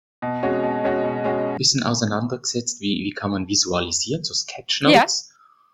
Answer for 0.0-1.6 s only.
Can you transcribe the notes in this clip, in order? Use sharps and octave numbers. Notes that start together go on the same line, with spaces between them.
B2
G#3 C#4 F#4
B2
G#3 C#4 F#4
B2
G#3 C#4 F#4